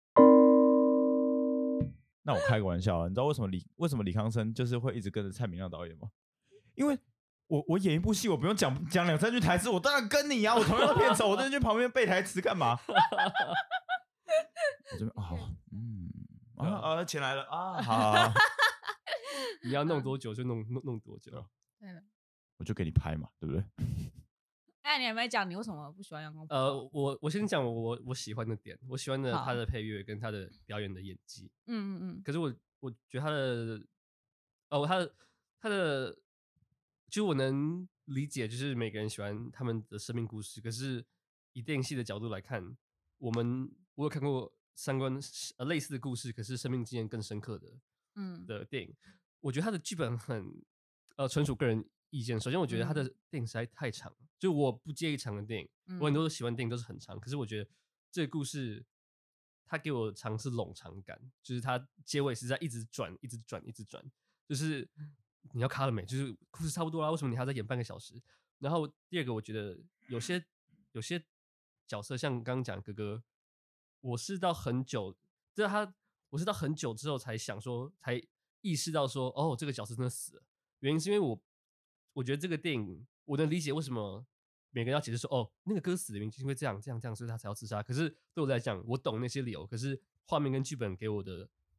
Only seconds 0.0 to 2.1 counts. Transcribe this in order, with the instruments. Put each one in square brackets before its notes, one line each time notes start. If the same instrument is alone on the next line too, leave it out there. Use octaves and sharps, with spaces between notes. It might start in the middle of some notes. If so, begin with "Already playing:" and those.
[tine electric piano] C4 D#4 A#4 D5 B5 C6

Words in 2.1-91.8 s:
那我开个玩笑啊，你知道为什么李为什么李康生就是会一直跟着蔡明亮导演吗？因为我我演一部戏，我不用讲讲两三句台词，我当然跟你啊，我同样的片酬，我在去旁边背台词干嘛？我这边哦， 嗯啊啊，钱来了啊，好。你要弄多久就弄弄弄多久，对的，我就给你拍嘛，对不对？哎，你还没讲你为什么不喜欢阳光？呃，我我先讲我我喜欢的点，我喜欢的他的配乐跟他的表演的演技。嗯嗯嗯。可是我我觉得他的，哦，他的他的，其实我能理解，就是每个人喜欢他们的生命故事。可是以电影系的角度来看，我们我有看过相关呃类似的故事，可是生命经验更深刻的嗯的电影。我觉得他的剧本很，呃，纯属个人意见。首先，我觉得他的电影实在太长，嗯、就我不介意长的电影，嗯、我很多喜欢电影都是很长。可是我觉得这个故事，他给我长是冗长感，就是他结尾是在一直转，一直转，一直转。就是你要卡了没？就是故事差不多啦，为什么你还要再演半个小时？然后第二个，我觉得有些有些角色，像刚刚讲哥哥，我是到很久，就是他，我是到很久之后才想说才。意识到说，哦，这个角色真的死了。原因是因为我，我觉得这个电影，我能理解为什么每个人要解释说，哦，那个歌死的原因是因为这样、这样、这样，所以他才要自杀。可是对我来讲，我懂那些理由，可是画面跟剧本给我的